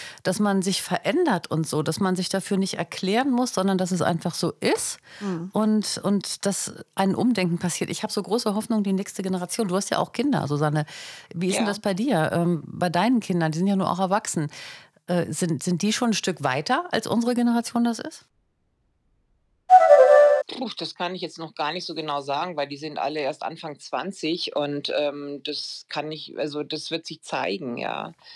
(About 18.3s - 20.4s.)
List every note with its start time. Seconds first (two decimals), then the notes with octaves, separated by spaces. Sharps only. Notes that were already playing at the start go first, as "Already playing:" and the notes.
19.70 F#5
19.79 E5
19.89 D5
19.98 C5
20.07 D5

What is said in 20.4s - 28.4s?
Puh, das kann ich jetzt noch gar nicht so genau sagen, weil die sind alle erst Anfang 20 und ähm, das kann ich, also das wird sich zeigen, ja.